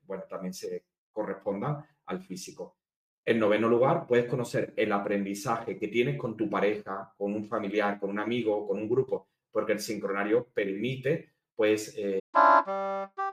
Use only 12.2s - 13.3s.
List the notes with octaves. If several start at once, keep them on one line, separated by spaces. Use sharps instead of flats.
C#4 D4 E4 F4
G3
G4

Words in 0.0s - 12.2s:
bueno, también se correspondan al físico. En noveno lugar, puedes conocer el aprendizaje que tienes con tu pareja, con un familiar, con un amigo, con un grupo, porque el sincronario permite pues